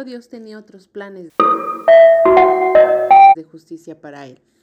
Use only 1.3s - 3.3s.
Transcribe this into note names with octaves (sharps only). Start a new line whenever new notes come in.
A4
E5
F#4
F#5
D#5
G5